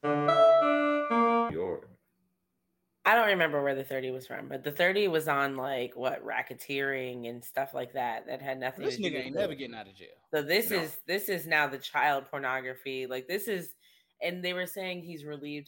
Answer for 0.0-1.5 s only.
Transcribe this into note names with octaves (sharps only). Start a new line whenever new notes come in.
D3
E5
D4
A#3